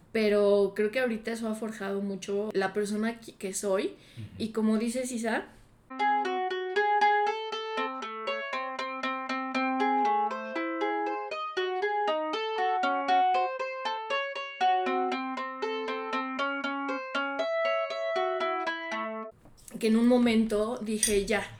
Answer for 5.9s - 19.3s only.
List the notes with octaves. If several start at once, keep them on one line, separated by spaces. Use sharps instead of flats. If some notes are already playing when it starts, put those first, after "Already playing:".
Already playing: C4
G#4
F#4
F#4
G#4
G#4
A4
A4
C4
A3
C#5
C4
C4
C4
C4
C4
G#4
A3
C5
E4
G#4
C5
D#5
F#4
G#4
D#4
A4
F#4
C#4
F#4
C5
C5
A4
C#5
C#5
F#4
C4
C4
C4
A4
C4
C4
C#4
C#4
C5
C#4
E5
C#5
E5
F#4
E4
E4
A3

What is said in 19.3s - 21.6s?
que en un momento dije, ya,